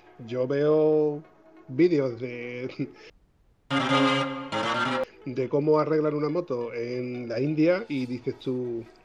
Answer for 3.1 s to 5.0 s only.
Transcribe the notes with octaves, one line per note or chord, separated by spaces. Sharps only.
C3
B2
C3
G#2
A2
A#2
B2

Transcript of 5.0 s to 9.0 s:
de cómo arreglar una moto en la India y dices tú,